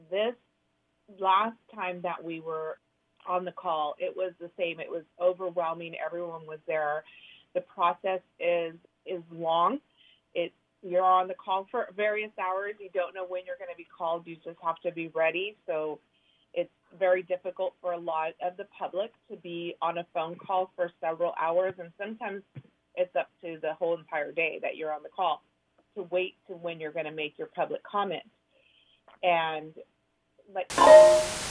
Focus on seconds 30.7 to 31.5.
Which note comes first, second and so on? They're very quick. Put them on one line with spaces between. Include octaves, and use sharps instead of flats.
F4 B5 A5 D#5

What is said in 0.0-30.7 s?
this last time that we were on the call, it was the same. It was overwhelming. Everyone was there. The process is is long. It you're on the call for various hours. You don't know when you're going to be called. You just have to be ready. So it's very difficult for a lot of the public to be on a phone call for several hours, and sometimes it's up to the whole entire day that you're on the call to wait to when you're going to make your public comment. And like